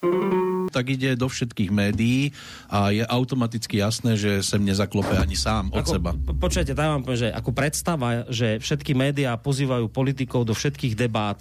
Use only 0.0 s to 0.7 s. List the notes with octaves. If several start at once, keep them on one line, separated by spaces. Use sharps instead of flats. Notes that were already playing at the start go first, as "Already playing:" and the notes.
F3
F#3
G3
F#3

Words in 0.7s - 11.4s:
tak ide do všetkých médií a je automaticky jasné, že sem nezaklope ani sám od ako, seba. Počujete, tam vám poviem, že ako predstava, že všetky médiá pozývajú politikov do všetkých debát